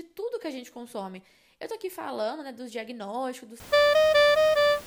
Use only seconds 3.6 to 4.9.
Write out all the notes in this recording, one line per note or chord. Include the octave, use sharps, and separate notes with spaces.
D5
D#5
D5
D#5
D5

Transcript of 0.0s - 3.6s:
tudo que a gente consome. Eu tô aqui falando, né, dos diagnósticos, dos